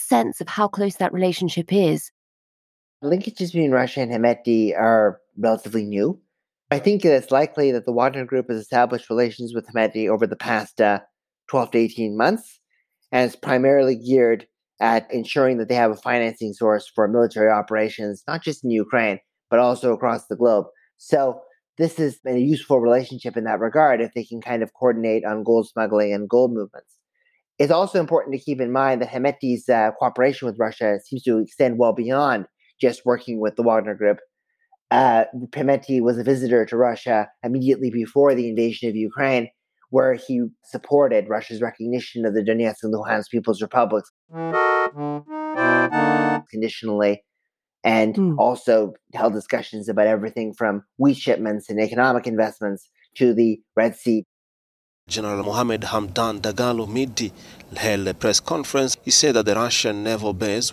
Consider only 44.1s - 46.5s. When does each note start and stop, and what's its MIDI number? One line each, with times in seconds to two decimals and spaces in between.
44.31 44.51 52
44.52 44.86 66
44.52 44.86 69
44.52 44.86 70
44.52 44.86 75
44.94 45.17 50
45.28 45.54 63
45.56 45.85 47
45.56 45.85 64
45.56 45.85 72
45.56 45.85 74
45.56 45.85 79
45.92 46.36 50
45.92 46.36 58
45.92 46.36 63
45.92 46.36 78
45.92 46.36 81